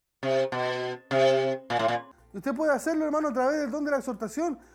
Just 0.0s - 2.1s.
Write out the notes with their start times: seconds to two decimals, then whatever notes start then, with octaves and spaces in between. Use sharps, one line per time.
0.23 C3
0.52 B2
1.11 C3
1.70 A#2
1.79 A2
1.88 A#2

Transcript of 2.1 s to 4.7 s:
y usted puede hacerlo, hermano, a través del don de la exhortación,